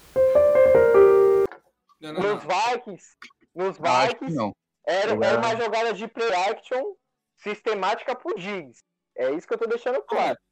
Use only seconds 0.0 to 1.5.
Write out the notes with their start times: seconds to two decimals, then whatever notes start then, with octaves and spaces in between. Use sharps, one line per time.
0.16 C5
0.35 D5
0.55 C5
0.66 C5
0.75 A#4
0.94 G4